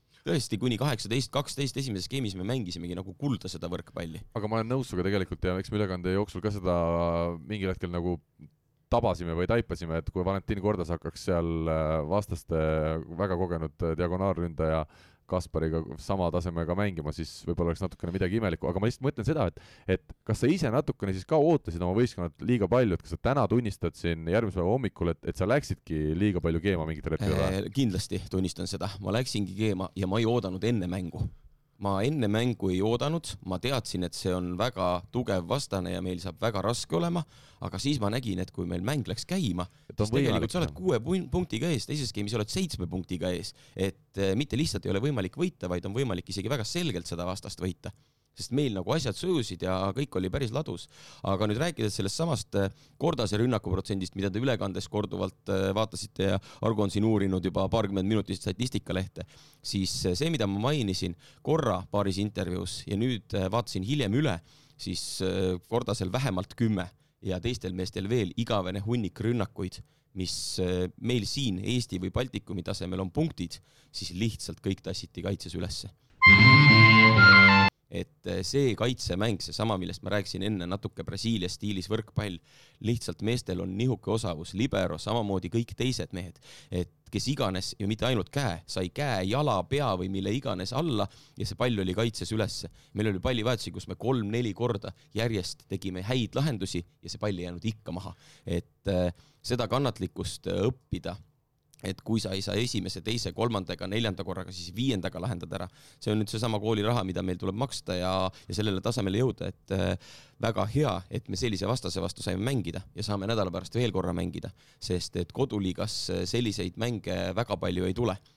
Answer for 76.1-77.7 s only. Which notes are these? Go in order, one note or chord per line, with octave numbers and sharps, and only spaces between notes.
C6
G2
A2 C6
C3
D3
A2
G2 F6
C6
A5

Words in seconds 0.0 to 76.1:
tõesti kuni kaheksateist, kaksteist esimeses skeemis me mängisimegi nagu kulda seda võrkpalli. aga ma olen nõus sinuga tegelikult ja eks me ülekande jooksul ka seda mingil hetkel nagu tabasime või taipasime, et kui Valentin Kordas hakkaks seal äh, vastaste väga kogenud diagonaalründaja Kaspariga sama tasemega mängima, siis võib-olla oleks natukene midagi imelikku, aga ma lihtsalt mõtlen seda, et et kas sa ise natukene siis ka ootasid oma võistkonnalt liiga palju, et kas sa täna tunnistad siin järgmise päeva hommikul, et, et sa läksidki liiga palju keema mingitel hetkedel äh,? kindlasti tunnistan seda, ma läksingi keema ja ma ei oodanud enne mängu. Ma enne mängu ei oodanud, ma teadsin, et see on väga tugev vastane ja meil saab väga raske olema, aga siis ma nägin, et kui meil mäng läks käima, siis tegelikult sa oled kuue punktiga ees, teises skeemis oled seitsme punktiga ees. et eh, mitte lihtsalt ei ole võimalik võita, vaid on võimalik isegi väga selgelt seda vastast võita sest meil nagu asjad sujusid ja kõik oli päris ladus. aga nüüd rääkides sellest samast äh, Kordase rünnakuprotsendist, mida te ülekandes korduvalt äh, vaatasite ja Argo on siin uurinud juba paarkümmend minutit statistikalehte, siis see, mida ma mainisin korra paaris intervjuus ja nüüd vaatasin hiljem üle, siis Kordasel vähemalt kümme ja teistel meestel veel igavene hunnik rünnakuid mis meil siin Eesti või Baltikumi tasemel on punktid, siis lihtsalt kõik tassiti kaitses ülesse